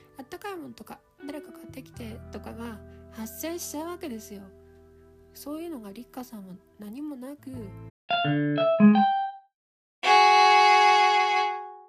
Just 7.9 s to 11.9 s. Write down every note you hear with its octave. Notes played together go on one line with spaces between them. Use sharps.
F5
D3
E5
G#3
G5
F#4 G#4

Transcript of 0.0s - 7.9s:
あったかいものとか誰か買ってきてとかが発生しちゃうわけですよ。そういうのが立花さんは何もなく